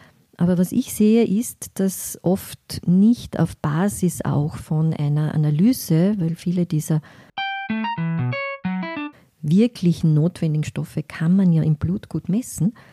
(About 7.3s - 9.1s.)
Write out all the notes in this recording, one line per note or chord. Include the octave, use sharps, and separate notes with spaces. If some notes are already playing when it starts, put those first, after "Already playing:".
G5
A3
A#5
E3
B2
C#5
F#3
E4
D4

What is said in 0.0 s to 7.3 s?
aber was ich sehe, ist, dass oft nicht auf Basis auch von einer Analyse, weil viele dieser